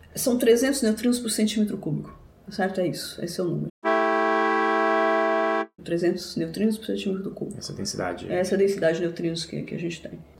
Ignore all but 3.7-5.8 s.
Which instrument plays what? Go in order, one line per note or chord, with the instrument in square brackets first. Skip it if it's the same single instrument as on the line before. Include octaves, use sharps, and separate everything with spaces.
[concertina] A3 E4 G4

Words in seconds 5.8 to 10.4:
300 neutrinos por centímetro cúbico. Essa densidade. Essa é a densidade de neutrinos que, que a gente tem.